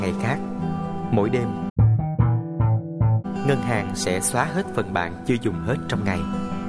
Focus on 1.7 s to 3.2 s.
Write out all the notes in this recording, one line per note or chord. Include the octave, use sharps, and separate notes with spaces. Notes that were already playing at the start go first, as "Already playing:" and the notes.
A2 D3
D#3
A#2 D3 E3
A2
A2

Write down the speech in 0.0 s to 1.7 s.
ngày khác Mỗi đêm,